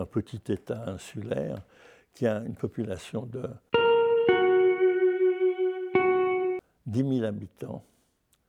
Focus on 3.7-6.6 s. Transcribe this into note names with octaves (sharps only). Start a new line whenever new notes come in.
A#4
F#4
F#4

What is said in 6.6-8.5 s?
10 000 habitants,